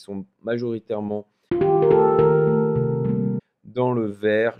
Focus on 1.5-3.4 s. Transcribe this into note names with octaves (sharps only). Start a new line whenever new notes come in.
F4
D#3 G4
A#4
A3 A4
D#3 A#4
A3
C3
G3 A#3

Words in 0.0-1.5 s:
sont majoritairement